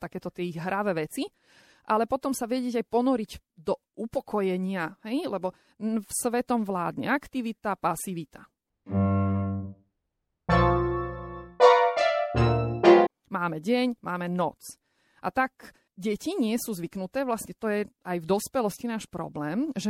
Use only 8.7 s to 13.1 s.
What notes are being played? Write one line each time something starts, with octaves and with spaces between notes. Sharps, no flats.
G2
B1 F3 C#6 E6 A6
B4 D5 F5 A#5 C#6 D6
D5 E5 F5
D2 A#2 E6
F3 F#3 G#3 B3 F4 G4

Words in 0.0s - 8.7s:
takéto tie ich hravé veci, ale potom sa vedieť aj ponoriť do upokojenia, hej? lebo v svetom vládne aktivita, pasivita.